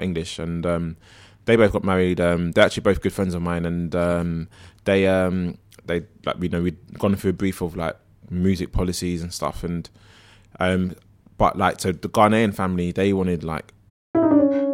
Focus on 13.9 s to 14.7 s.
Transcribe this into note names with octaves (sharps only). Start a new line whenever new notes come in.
E4
D#4
D4
C#4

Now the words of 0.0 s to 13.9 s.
English, and um, they both got married. Um, they're actually both good friends of mine, and um, they um, they like you know we'd gone through a brief of like music policies and stuff, and um, but like so the Ghanaian family they wanted like